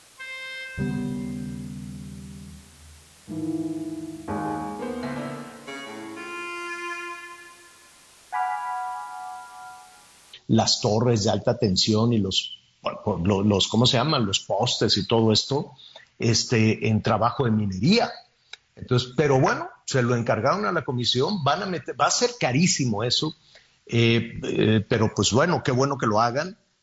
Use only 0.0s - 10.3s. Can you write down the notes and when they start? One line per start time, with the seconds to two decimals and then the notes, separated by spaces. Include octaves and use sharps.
0.19 C5
0.77 D#2 C#3 G3 B3
3.27 D#2 G#2 E3
4.28 D#2 G#3
4.79 A#3 B3 C5
5.02 D2 A2
5.16 D3 E3 D4
5.67 C#3
5.87 A2
6.17 F4
8.32 F#5 G#5 B5 D6 F6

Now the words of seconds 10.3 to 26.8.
las torres de alta tensión y los, los ¿cómo se llaman? Los postes y todo esto, este, en trabajo de minería. Entonces, pero bueno, se lo encargaron a la comisión, van a meter, va a ser carísimo eso, eh, eh, pero pues bueno, qué bueno que lo hagan.